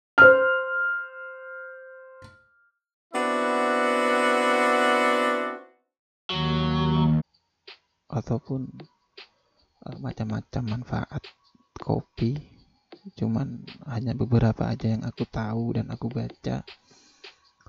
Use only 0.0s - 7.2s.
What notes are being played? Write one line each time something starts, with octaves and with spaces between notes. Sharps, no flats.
C5 F6
B3 C4 D4 E4 F#4
D#2 F#3